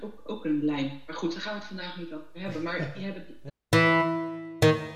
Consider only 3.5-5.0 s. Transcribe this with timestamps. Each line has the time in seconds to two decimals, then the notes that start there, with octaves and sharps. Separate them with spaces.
3.73 E3
4.62 D#3